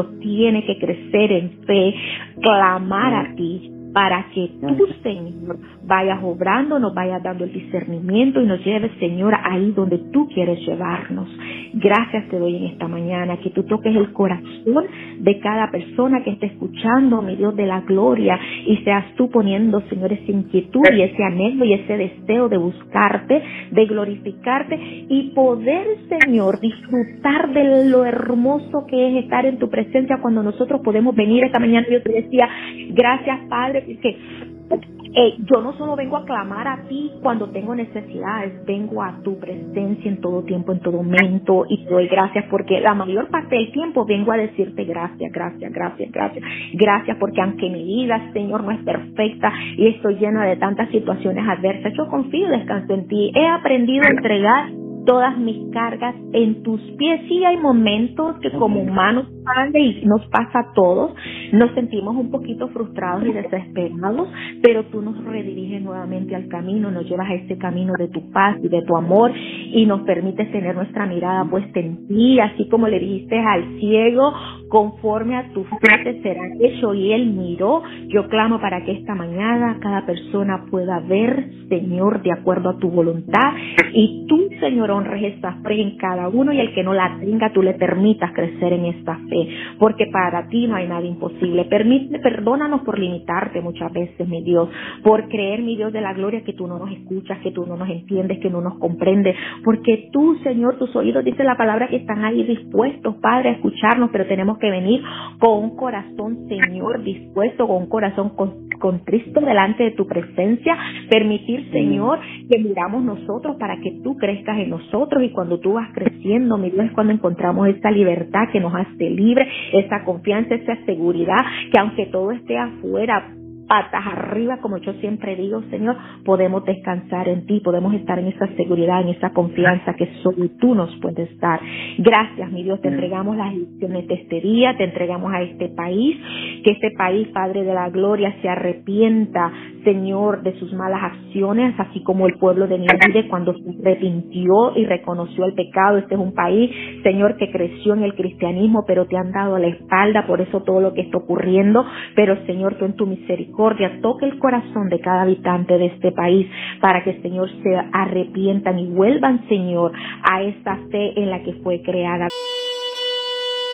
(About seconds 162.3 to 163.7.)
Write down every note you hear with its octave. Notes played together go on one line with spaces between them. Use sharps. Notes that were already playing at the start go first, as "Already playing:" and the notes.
Already playing: B4
B4